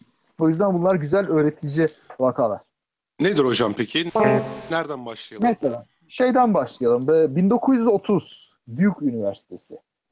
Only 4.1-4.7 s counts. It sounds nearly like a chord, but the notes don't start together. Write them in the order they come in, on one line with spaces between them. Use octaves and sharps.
A3 G#3 C3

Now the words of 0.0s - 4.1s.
O yüzden bunlar güzel öğretici vakalar. Nedir hocam peki?